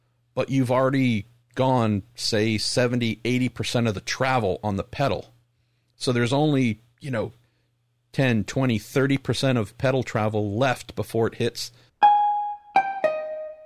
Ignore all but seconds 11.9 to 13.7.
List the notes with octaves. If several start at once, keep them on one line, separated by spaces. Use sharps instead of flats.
G#5
G5
D#5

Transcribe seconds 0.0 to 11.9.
but you've already gone, say, 70, 80% of the travel on the pedal. So there's only, you know, 10, 20, 30% of pedal travel left before it hits